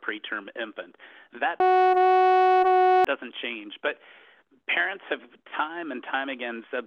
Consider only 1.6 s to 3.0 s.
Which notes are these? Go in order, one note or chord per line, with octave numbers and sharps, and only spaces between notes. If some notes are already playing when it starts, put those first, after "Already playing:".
Already playing: F#4
F#4
F#4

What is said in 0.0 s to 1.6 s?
preterm infant. That